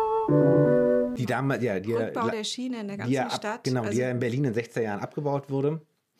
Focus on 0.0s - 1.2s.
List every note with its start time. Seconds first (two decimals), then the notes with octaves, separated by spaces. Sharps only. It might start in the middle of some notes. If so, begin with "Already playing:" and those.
Already playing: A4 A5 C#6
0.28 D3 F#4 B4 D5
0.41 C#3
0.47 E3
0.53 D3
0.65 B3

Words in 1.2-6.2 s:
Die damals, ja, die Rückbau der Schiene in der ganzen ab, Stadt. Genau, also, die ja in Berlin in den 60er Jahren abgebaut wurde.